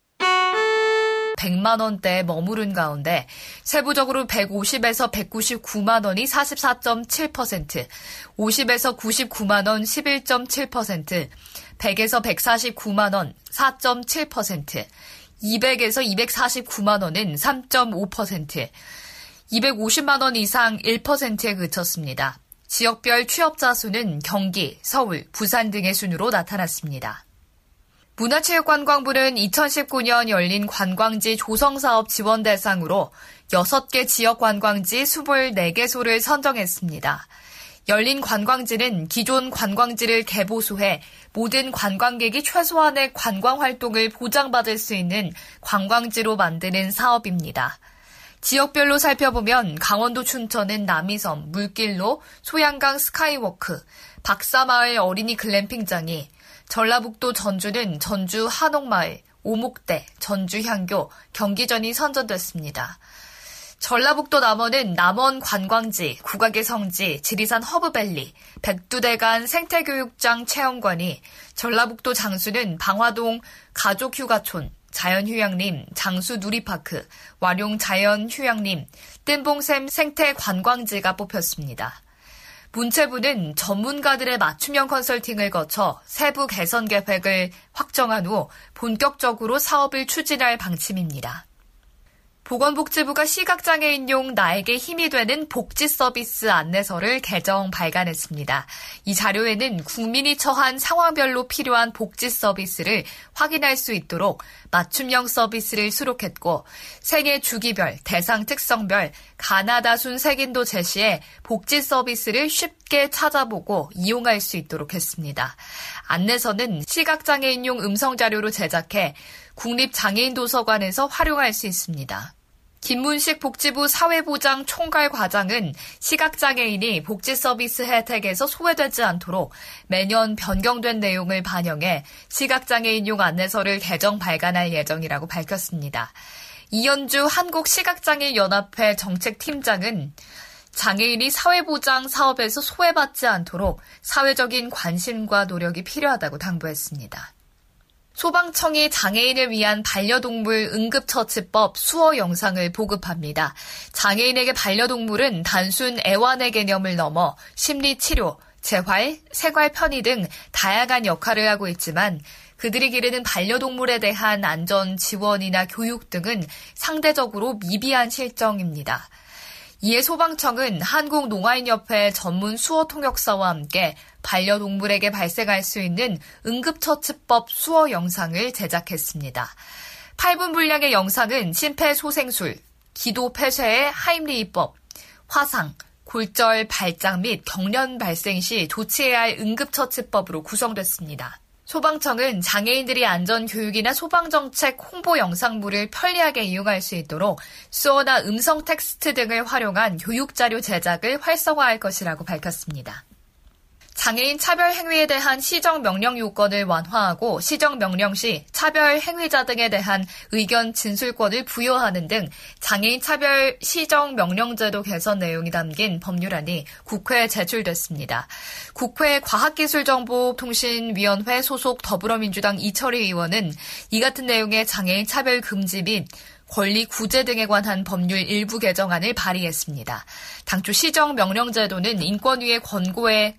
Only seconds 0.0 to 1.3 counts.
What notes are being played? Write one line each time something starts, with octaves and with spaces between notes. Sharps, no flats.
F#4
A4